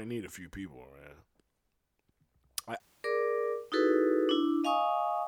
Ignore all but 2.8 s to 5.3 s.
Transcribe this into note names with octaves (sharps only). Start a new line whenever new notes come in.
G#4 A#4 D5 D6
D#4 E4 F#4 G#4 A4 B4
D4 E4
D#5 F5 G#5 C#6 D#6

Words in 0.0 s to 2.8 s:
need a few people around. I